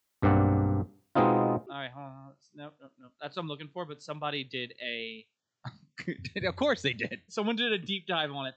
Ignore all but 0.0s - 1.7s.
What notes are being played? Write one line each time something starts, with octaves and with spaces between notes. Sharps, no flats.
B1 G2 A#3 C4 D5 F#5
B2 G#3 B3 C4 D#4 F4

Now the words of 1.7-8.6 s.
all right, hold on. No, no, no. That's what I'm looking for. But somebody did a. of course they did. Someone did a deep dive on it.